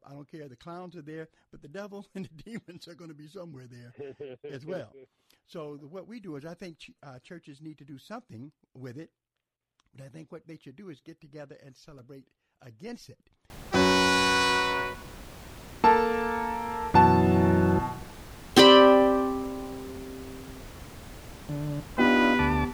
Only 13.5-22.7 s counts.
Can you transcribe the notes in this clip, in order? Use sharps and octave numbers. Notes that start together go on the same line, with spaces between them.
F#2 F#4 B4
A#3 A4 A5
F#2 B2 E3 F#3 A5
C4 G4 D5 B5
D3
B3 D4 D#4 F4 G4 B4
D2 A5 D6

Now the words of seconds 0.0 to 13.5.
I don't care. The clowns are there, but the devil and the demons are going to be somewhere there as well. So the, what we do is, I think ch- uh, churches need to do something with it. But I think what they should do is get together and celebrate against it,